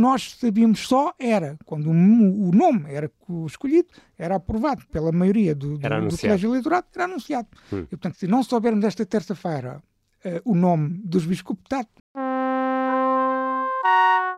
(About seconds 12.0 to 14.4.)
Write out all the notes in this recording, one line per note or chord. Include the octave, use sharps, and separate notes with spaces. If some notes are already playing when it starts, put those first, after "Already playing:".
C4
C5
F#4 A#5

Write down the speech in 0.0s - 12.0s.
nós sabíamos só era, quando o, o, nome era escolhido, era aprovado pela maioria do, do, do colégio eleitorado, era anunciado. Hum. E, portanto, se não soubermos esta terça-feira uh, o nome dos bispos